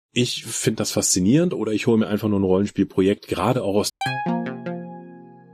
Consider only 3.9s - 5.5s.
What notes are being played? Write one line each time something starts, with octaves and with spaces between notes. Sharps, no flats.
G5
C3 G#5
F3 A#3
C3
F3